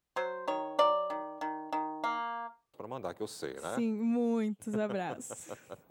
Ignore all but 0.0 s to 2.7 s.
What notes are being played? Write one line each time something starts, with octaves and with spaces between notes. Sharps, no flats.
F#3 C5
D#3 C#5
F#3 D5
D#3
D#3
D#3
A#3